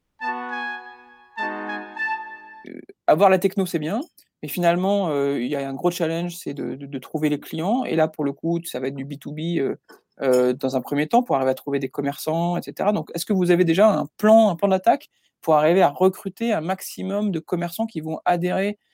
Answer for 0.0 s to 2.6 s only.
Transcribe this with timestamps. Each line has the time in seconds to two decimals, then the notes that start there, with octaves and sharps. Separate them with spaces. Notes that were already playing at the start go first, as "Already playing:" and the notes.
0.21 B3 F#4 A5
0.51 G#5
1.38 G#3 B3 D#4 F#4 A5
1.67 G#5
1.96 A5